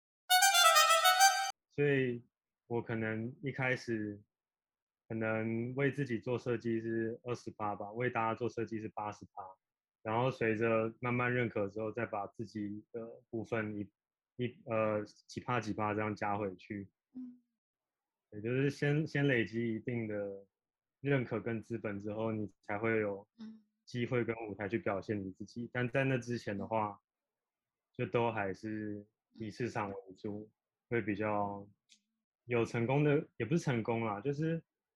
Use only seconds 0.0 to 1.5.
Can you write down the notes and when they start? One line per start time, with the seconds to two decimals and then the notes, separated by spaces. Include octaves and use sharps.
0.30 F#5
0.42 G5
0.54 F5
0.64 E5
0.75 D#5
0.89 E5
1.04 F#5
1.19 G5